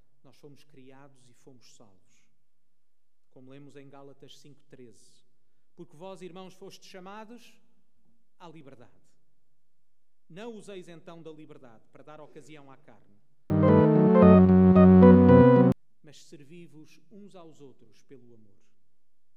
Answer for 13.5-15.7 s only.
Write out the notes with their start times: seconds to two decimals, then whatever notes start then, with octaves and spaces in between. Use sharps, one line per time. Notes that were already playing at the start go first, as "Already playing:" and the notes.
Already playing: G2 D#3
13.63 C5
13.68 A3 B4
13.96 F#3
14.15 C5
14.22 F#2 D#5
14.49 F#3
14.76 F#2 D#5
15.02 B3 B4
15.29 C3 B4
15.56 F#3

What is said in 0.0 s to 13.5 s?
nós fomos criados e fomos salvos. Como lemos em Gálatas 5,13: Porque vós, irmãos, fostes chamados à liberdade. Não useis então da liberdade para dar ocasião à carne,